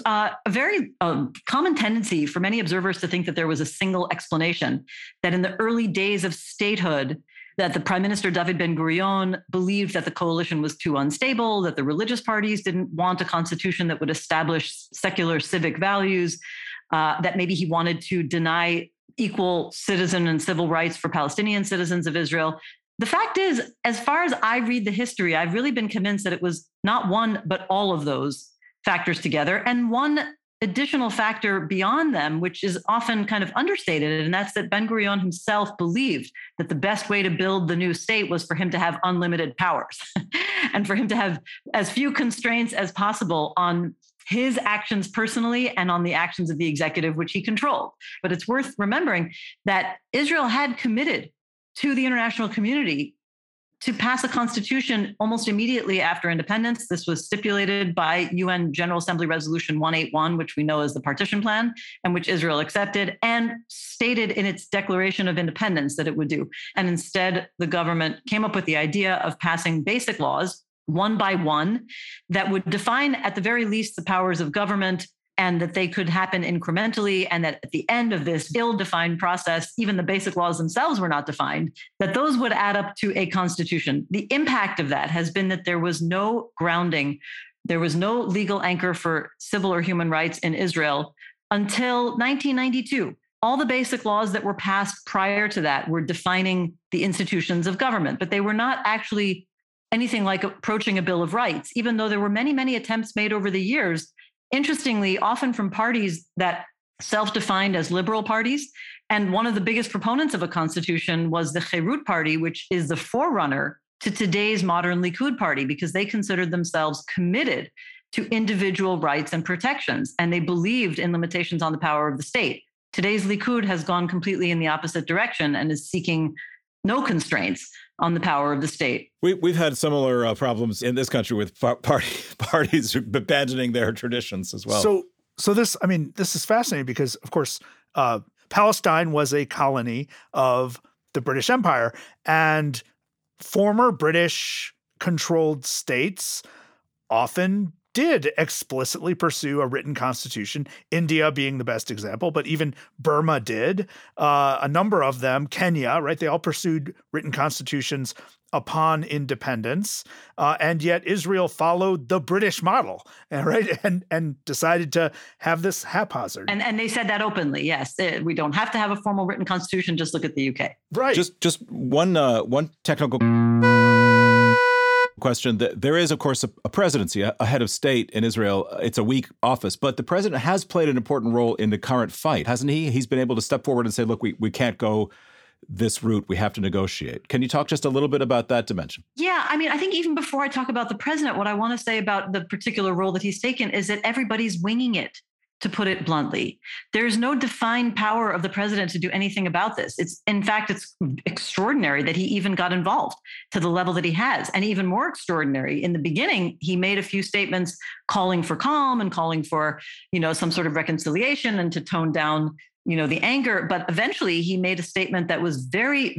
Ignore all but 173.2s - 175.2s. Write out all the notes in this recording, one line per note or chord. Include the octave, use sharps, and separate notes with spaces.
A#2
B4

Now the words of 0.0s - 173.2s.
uh, a very um, common tendency for many observers to think that there was a single explanation, that in the early days of statehood, that the Prime Minister David Ben Gurion believed that the coalition was too unstable, that the religious parties didn't want a constitution that would establish secular civic values, uh, that maybe he wanted to deny equal citizen and civil rights for Palestinian citizens of Israel. The fact is, as far as I read the history, I've really been convinced that it was not one, but all of those factors together. And one additional factor beyond them, which is often kind of understated, and that's that Ben Gurion himself believed that the best way to build the new state was for him to have unlimited powers and for him to have as few constraints as possible on his actions personally and on the actions of the executive, which he controlled. But it's worth remembering that Israel had committed to the international community to pass a constitution almost immediately after independence. This was stipulated by UN General Assembly Resolution 181, which we know as the partition plan, and which Israel accepted and stated in its declaration of independence that it would do. And instead, the government came up with the idea of passing basic laws one by one that would define, at the very least, the powers of government and that they could happen incrementally, and that at the end of this ill defined process, even the basic laws themselves were not defined, that those would add up to a constitution. The impact of that has been that there was no grounding, there was no legal anchor for civil or human rights in Israel until 1992. All the basic laws that were passed prior to that were defining the institutions of government, but they were not actually anything like approaching a Bill of Rights, even though there were many, many attempts made over the years interestingly, often from parties that self defined as liberal parties. And one of the biggest proponents of a constitution was the Herut Party, which is the forerunner to today's modern Likud Party, because they considered themselves committed to individual rights and protections. And they believed in limitations on the power of the state. Today's Likud has gone completely in the opposite direction and is seeking no constraints on the power of the state. We, we've had similar uh, problems in this country with party, parties abandoning their traditions as well. So, so this, I mean, this is fascinating because, of course, uh, Palestine was a colony of the British Empire, and former British controlled states often did explicitly pursue a written constitution, India being the best example, but even Burma did. Uh, a number of them, Kenya, right? They all pursued written constitutions upon independence, uh, and yet Israel followed the British model, right, and and decided to have this haphazard. And and they said that openly. Yes, we don't have to have a formal written constitution. Just look at the UK. Right. Just just one uh, one technical